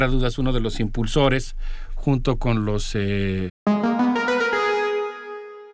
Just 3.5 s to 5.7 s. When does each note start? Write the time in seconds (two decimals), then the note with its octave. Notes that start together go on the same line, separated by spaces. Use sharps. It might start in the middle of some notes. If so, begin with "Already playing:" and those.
3.67 G#3
3.83 A#3
3.99 B3
4.15 A#4
4.28 B4
4.40 A#4
4.53 G#4